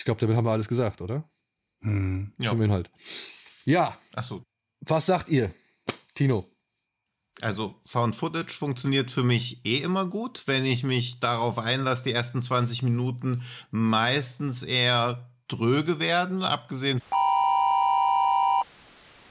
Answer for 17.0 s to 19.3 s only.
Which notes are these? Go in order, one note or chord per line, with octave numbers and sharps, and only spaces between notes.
G5 A#5 B5